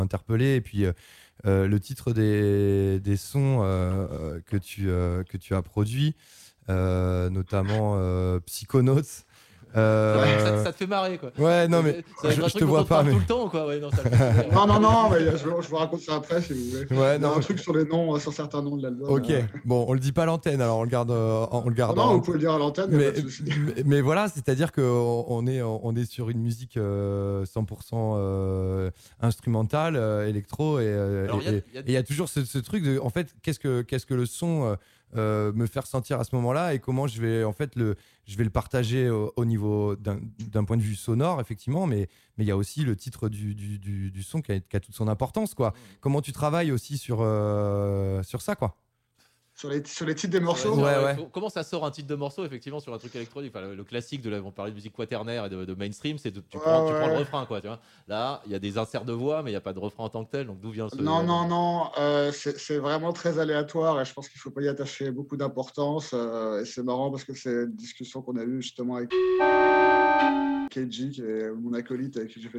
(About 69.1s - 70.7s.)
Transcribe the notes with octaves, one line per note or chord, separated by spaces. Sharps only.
F#4
D4 D#4 G5
C#4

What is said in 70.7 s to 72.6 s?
Keiji, qui est mon acolyte avec qui j'ai fait